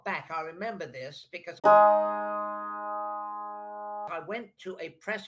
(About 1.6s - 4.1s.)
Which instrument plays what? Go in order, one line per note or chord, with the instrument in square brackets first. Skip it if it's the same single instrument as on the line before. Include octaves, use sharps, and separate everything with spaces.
[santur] G#3 D#4